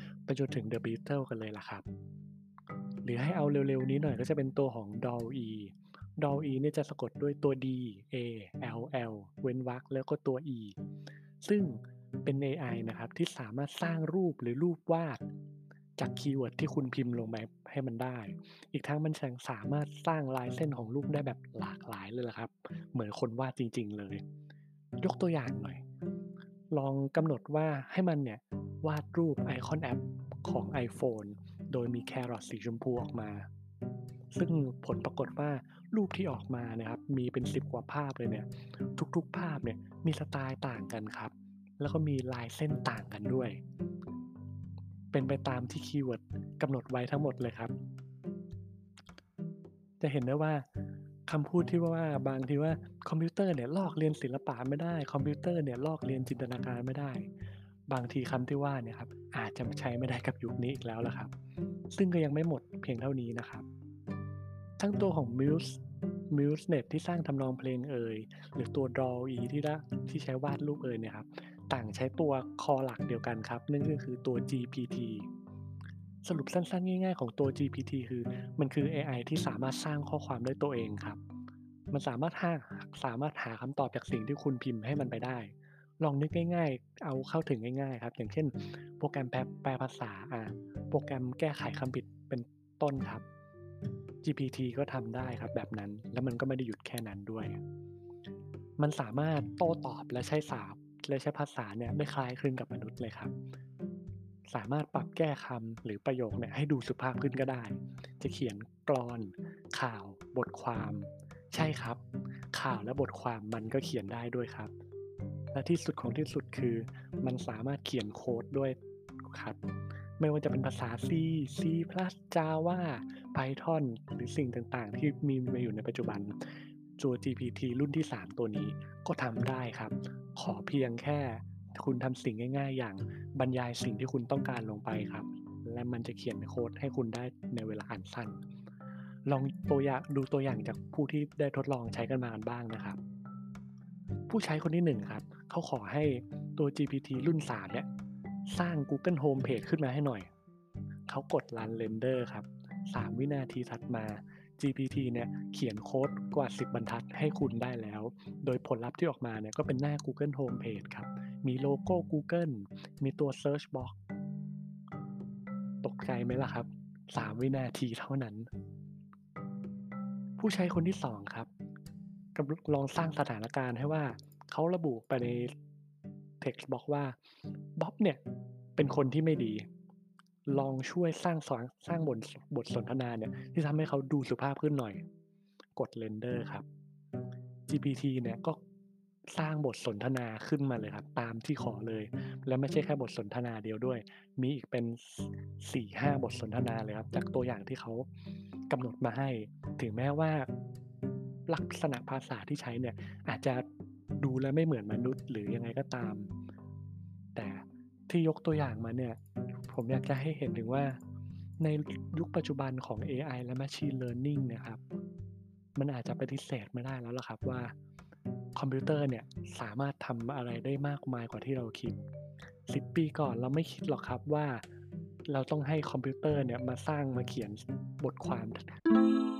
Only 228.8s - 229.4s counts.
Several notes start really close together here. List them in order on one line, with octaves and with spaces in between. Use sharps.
E4 A3 C4